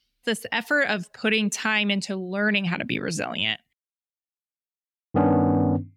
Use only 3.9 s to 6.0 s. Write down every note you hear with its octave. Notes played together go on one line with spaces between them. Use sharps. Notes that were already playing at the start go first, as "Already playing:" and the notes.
G2 D#3 B3 C#4 D4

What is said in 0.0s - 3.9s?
this effort of putting time into learning how to be resilient,